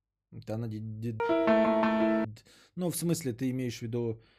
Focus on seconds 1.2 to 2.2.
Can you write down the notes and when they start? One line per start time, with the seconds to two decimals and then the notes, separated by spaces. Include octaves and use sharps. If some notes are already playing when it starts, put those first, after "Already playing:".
Already playing: A#4
1.29 E4
1.47 A3
1.65 A3
1.83 A3
2.00 E4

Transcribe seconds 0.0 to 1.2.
Это она...